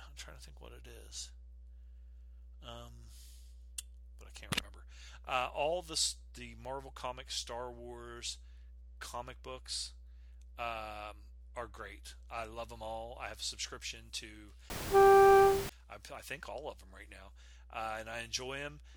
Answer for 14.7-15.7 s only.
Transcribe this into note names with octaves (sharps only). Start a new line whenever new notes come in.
G4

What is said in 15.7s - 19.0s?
I, I think all of them right now, uh, and I enjoy them.